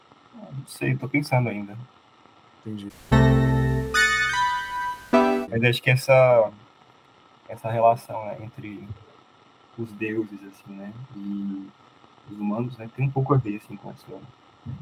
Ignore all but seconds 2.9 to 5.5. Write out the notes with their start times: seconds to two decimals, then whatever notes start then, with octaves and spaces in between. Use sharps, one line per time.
3.11 C2 C3 A3 A4 A#6
3.94 D#6 F#6 A6 A#6 C#7
4.29 B5 G6
5.13 B3 D4 G4 E5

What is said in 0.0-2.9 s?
Não sei, tô pensando ainda. Entendi.